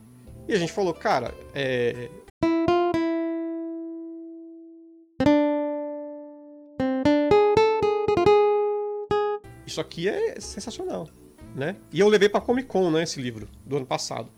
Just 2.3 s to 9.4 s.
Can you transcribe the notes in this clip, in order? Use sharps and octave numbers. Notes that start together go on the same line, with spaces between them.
E4
F4
E4
C4
D4
C4
D4
G#4
A4
G#4
G#4
F4
G#4
G#4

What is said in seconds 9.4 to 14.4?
isso aqui é sensacional. Né? E eu levei pra Comic Con, né, esse livro, do ano passado.